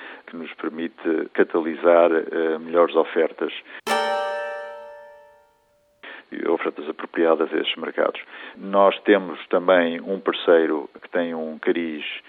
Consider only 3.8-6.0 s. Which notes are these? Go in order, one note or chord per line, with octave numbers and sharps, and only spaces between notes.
A4 A#4 D5 G5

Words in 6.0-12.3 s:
e ofertas apropriadas a esses mercados. Nós temos também um parceiro que tem um cariz